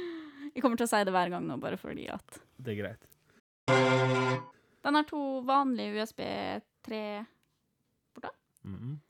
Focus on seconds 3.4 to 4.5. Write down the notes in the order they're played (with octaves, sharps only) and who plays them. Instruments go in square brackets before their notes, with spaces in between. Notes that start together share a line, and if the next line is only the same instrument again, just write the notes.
[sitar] B2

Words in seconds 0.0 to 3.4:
Jeg kommer til å si det hver gang nå, bare fordi at Det er greit.